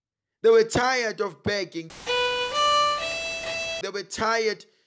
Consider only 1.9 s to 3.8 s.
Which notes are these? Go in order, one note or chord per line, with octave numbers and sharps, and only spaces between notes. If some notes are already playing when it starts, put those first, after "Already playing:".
B4
D5
E5
E5